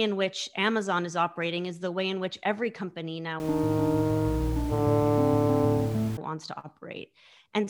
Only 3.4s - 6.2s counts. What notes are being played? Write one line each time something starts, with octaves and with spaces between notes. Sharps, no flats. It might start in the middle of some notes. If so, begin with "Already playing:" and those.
Already playing: D#3
D4
A2
D4
A2
A2
A#1
A#1
D4
A2 D3
A2
A2
C4
A2
C4
A2
A2
A3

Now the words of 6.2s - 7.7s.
wants to operate. And